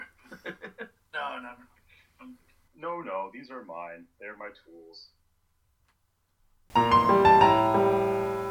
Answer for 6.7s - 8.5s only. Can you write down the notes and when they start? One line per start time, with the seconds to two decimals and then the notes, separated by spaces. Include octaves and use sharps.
6.75 A#2 A#5
6.91 C6
7.09 G3
7.25 A5
7.41 A2 A#5
7.74 G3